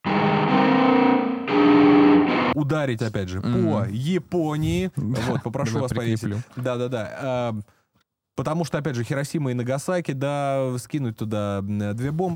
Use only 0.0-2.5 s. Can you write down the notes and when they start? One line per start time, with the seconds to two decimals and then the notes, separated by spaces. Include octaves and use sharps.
0.06 D#3 G3 G#3
0.48 A#3 C4 A#4 C5
1.49 F2 F#3 D4 G4 G#4
2.28 B3 D#4 F4 F#4 C5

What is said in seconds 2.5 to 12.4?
ударить, опять же, по Мгм. Японии. Вот, попрошу давай вас повесить. прикреплю. Да-да-да. Э, Потому что, опять же, Хиросима и Нагасаки, да, скинуть туда две бомбы.